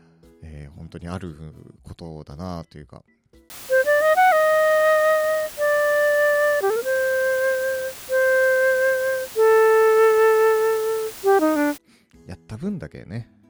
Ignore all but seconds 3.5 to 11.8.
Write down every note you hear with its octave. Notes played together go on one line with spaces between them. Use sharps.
C5
D5
D#5
F#5
D#5
D5
G4
A4
A#4
C5
C5
A4
G4
D#4
D4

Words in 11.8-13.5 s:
やった分だけね、